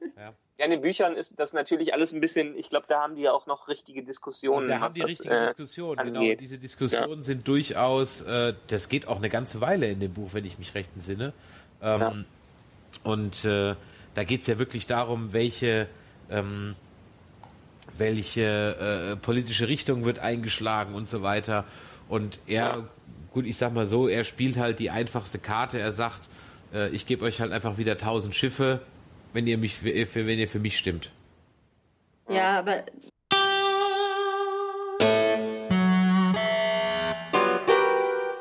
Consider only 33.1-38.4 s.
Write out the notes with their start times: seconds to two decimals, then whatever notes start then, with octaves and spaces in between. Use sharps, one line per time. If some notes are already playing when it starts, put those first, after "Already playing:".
33.32 G4
35.00 A2 A3
35.71 F#3
36.34 G#4 E5
37.33 F#3 G3 B3 F4 G4
37.67 F#4 G4 A#4 B4 G5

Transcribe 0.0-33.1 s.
ja. Ja, in den Büchern ist das natürlich alles ein bisschen, ich glaube, da haben die ja auch noch richtige Diskussionen. Und da haben die was richtige das, äh, Diskussionen, genau. angeht. Diese Diskussionen sind durchaus, äh, das geht auch eine ganze Weile in dem Buch, wenn ich mich recht entsinne. Ähm, Ja. Und äh, da geht's ja wirklich darum, welche ähm, welche äh, politische Richtung wird eingeschlagen und so weiter. Und er, Ja. gut, ich sag mal so, er spielt halt die einfachste Karte. Er sagt, äh, ich gebe euch halt einfach wieder tausend Schiffe, wenn ihr mich, für, wenn ihr für mich stimmt. Ja, aber